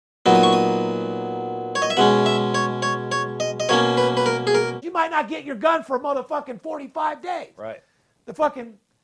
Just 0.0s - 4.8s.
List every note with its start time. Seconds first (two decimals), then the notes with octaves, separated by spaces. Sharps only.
0.26 A#2 F#3 B3 D#4
0.35 D#6
0.43 C#6
0.53 D#6
1.75 C#5
1.82 D#5
1.90 E5
1.97 B2 G#3 C#4 F#5
2.26 E5
2.55 C#5
2.82 C#5
3.12 C#5
3.40 D#5
3.60 D#5
3.69 B2 A#3 C#4 C#5
3.97 B4
4.17 B4
4.26 A#4
4.47 G#4
4.55 A#4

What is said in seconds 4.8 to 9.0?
You might not get your gun for a motherfucking 45 days. Right. The fucking